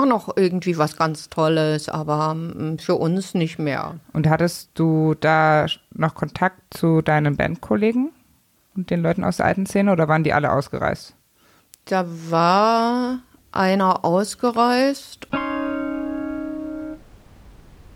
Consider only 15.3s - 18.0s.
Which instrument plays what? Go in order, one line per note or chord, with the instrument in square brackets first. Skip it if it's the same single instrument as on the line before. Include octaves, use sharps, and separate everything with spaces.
[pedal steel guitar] C#4 D#4 C#5 C6